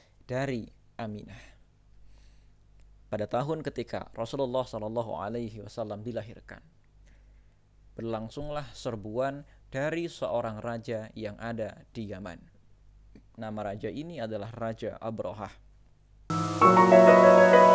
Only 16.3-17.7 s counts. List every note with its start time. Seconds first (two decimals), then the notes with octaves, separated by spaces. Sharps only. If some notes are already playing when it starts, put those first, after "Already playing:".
Already playing: G#2 E3 E6
16.61 A#2 F#3 C#6 E6
16.77 A#5 C#6
16.92 C#5 E5
17.07 B4 D#5
17.23 C#5
17.37 C#5
17.53 B4 D#5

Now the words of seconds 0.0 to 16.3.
dari Aminah. Pada tahun ketika Rasulullah Sallallahu Alaihi Wasallam dilahirkan, berlangsunglah serbuan dari seorang raja yang ada di Yaman. Nama raja ini adalah Raja Abrohah.